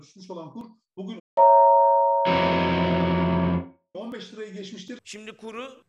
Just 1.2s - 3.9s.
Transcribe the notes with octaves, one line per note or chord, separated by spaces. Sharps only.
C#5 E5 A#5
F2 E3 F#3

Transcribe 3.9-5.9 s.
15 lirayı geçmiştir. Şimdi kuru